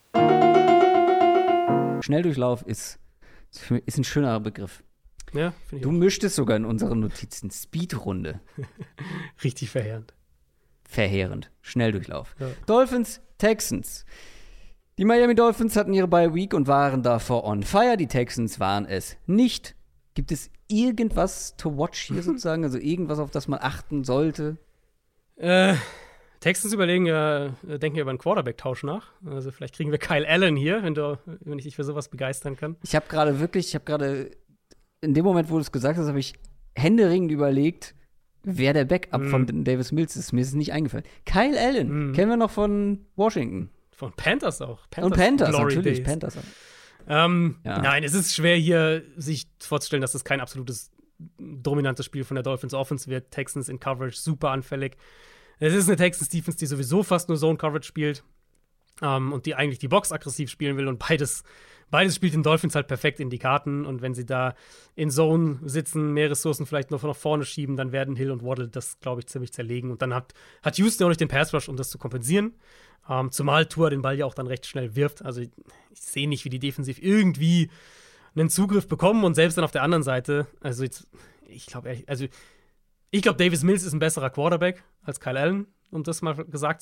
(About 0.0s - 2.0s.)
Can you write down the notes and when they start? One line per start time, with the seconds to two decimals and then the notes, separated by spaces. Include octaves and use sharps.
0.14 D#3 A#3 F4
0.28 F#4
0.41 F4
0.54 F#4
0.68 F4
0.81 F#4
0.94 F4
1.07 F#4
1.21 F4
1.35 F#4
1.48 F4
1.67 C#3 F3 A#3 F4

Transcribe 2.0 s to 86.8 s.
Schnelldurchlauf ist, ist ein schönerer Begriff. Ja, finde ich. Du auch. mischtest sogar in unseren Notizen Speedrunde. Richtig verheerend. Verheerend. Schnelldurchlauf. Ja. Dolphins, Texans. Die Miami Dolphins hatten ihre Bye Week und waren davor on fire. Die Texans waren es nicht. Gibt es irgendwas to watch hier sozusagen? Also irgendwas, auf das man achten sollte? Äh, Texans überlegen ja, denken ja über einen Quarterback-Tausch nach. Also vielleicht kriegen wir Kyle Allen hier, wenn, du, wenn ich dich für sowas begeistern kann. Ich habe gerade wirklich, ich habe gerade in dem Moment, wo du es gesagt hast, habe ich händeringend überlegt, wer der Backup mm. von Davis Mills ist. Mir ist es nicht eingefallen. Kyle Allen, mm. kennen wir noch von Washington. Von Panthers auch. Panthers Und Panthers, Glory natürlich, Days. Panthers auch. Ähm, ja. Nein, es ist schwer hier sich vorzustellen, dass es kein absolutes dominantes Spiel von der Dolphins Offense wird. Texans in Coverage super anfällig. Es ist eine Texans Defense, die sowieso fast nur Zone Coverage spielt ähm, und die eigentlich die Box aggressiv spielen will und beides beides spielt den Dolphins halt perfekt in die Karten und wenn sie da in Zone sitzen, mehr Ressourcen vielleicht noch nach vorne schieben, dann werden Hill und Waddle das, glaube ich, ziemlich zerlegen und dann hat, hat Houston auch nicht den Pass Rush, um das zu kompensieren. Ähm, zumal Tour den Ball ja auch dann recht schnell wirft. Also ich, ich sehe nicht, wie die defensiv irgendwie einen Zugriff bekommen und selbst dann auf der anderen Seite, also jetzt, ich glaube, also ich glaube, Davis Mills ist ein besserer Quarterback als Kyle Allen, um das mal gesagt